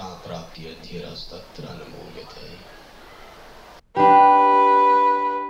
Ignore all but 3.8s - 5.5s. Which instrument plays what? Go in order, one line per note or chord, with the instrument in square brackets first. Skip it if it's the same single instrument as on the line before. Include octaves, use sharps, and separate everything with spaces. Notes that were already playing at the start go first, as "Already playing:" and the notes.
[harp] D4 G4 [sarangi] B4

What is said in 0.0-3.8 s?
namuyate.